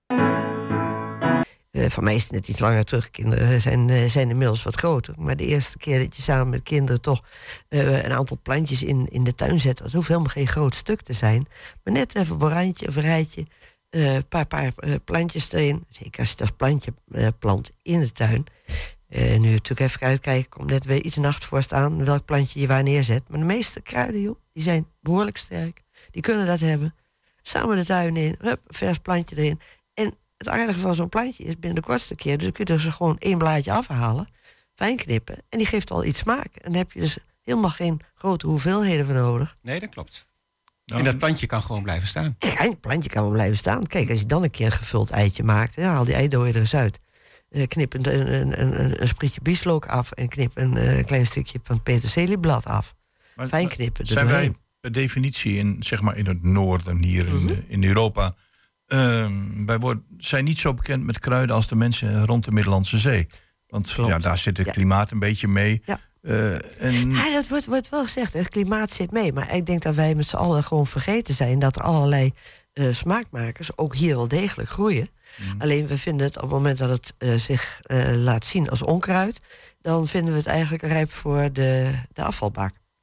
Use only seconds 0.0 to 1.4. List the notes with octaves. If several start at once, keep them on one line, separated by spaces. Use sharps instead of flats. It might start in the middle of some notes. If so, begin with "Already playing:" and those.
B3
A2 E3 A3 C#4
A2 E3 A3
C#3 E3 B3 E4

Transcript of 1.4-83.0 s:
van mij is het net iets langer terug. Kinderen zijn, uh, zijn inmiddels wat groter. Maar de eerste keer dat je samen met kinderen toch uh, een aantal plantjes in, in de tuin zet. Dat hoeft helemaal geen groot stuk te zijn. Maar net even een randje of een rijtje. Een paar, paar plantjes erin. Zeker als je dat plantje plant in de tuin. nu natuurlijk even uitkijken. Komt net weer iets nacht voor staan. Welk plantje je waar neerzet. Maar de meeste kruiden, joh, die zijn behoorlijk sterk. Die kunnen dat hebben. Samen de tuin in. Hup, vers plantje erin het aardige van zo'n plantje is binnen de kortste keer. Dus kun je er gewoon één blaadje afhalen, fijn knippen. En die geeft al iets smaak. En dan heb je dus helemaal geen grote hoeveelheden voor nodig. Nee, dat klopt. En dat plantje kan gewoon blijven staan. Ja, het plantje kan wel blijven staan. Kijk, als je dan een keer een gevuld eitje maakt, ja, haal die eidooien er eens uit. Uh, knip een, een, een, een, sprietje bieslook af en knip een, een eh, klein stukje van peterselieblad af. Maar, Fijn knippen. Zijn wij per definitie in, zeg maar in het noorden hier mm -hmm. in, in Europa Um, wij worden, zijn niet zo bekend met kruiden als de mensen rond de Middellandse Zee. Want ja, daar zit het ja. klimaat een beetje mee. Ja. Uh, en... ja, dat wordt, wordt wel gezegd, het klimaat zit mee. Maar ik denk dat wij met z'n allen gewoon vergeten zijn dat er allerlei uh, smaakmakers ook hier wel degelijk groeien. Mm. Alleen we vinden het op het moment dat het uh, zich laat zien als onkruid, dan vinden we het eigenlijk rijp voor de, de afvalbak.